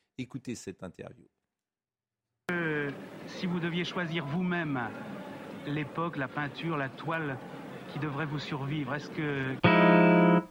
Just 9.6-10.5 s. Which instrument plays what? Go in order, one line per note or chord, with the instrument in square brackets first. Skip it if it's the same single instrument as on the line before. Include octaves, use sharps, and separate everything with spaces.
[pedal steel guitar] F3 G#3 D#4 E4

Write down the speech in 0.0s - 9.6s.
Écoutez cette interview. Euh, si vous deviez choisir vous-même l'époque, la peinture, la toile qui devrait vous survivre, est-ce que